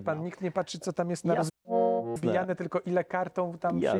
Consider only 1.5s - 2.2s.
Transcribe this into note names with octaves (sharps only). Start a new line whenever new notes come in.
F#3 A#3
A#2